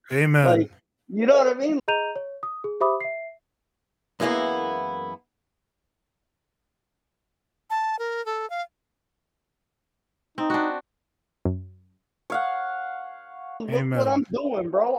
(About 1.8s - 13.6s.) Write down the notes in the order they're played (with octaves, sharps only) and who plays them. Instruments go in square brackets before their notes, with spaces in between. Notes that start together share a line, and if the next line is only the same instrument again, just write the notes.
[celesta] G#4 D#5 A#5 G6 D#7 F7
C#5
D#6
G#4
G4 C5 E5 B5 D6 D#6
E5 C7
[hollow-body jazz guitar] F#2 E3 G#3 A#3 B3 E4
[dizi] A5
A#4
A4
F5
[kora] C4 [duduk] D#4
[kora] D4 F#4
[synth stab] F#2
[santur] C#5 F5 F#5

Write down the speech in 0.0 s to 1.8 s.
Amen. Like You know what I mean?